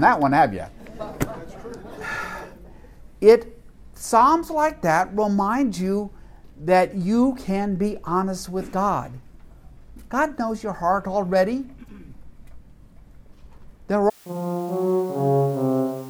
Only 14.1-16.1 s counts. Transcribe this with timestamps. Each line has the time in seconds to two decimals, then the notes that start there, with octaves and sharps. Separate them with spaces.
14.26 F3
14.68 F#3
15.10 C#3
15.53 C3